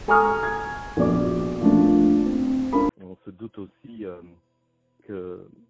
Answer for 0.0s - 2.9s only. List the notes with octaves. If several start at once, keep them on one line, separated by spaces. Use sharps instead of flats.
A4 G#5 A#5 C#6 D#6 F6
G#6
A#1 B2 D5 D6
F3 A3 A#3 D4
C4
D4 F4 A#4 B5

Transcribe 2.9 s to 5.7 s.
On se doute aussi que